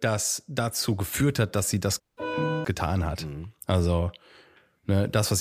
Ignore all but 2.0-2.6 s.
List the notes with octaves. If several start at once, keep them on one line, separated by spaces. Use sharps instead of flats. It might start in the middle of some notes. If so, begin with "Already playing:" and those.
D#4 B4
D#3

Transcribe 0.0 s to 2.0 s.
das dazu geführt hat, dass sie das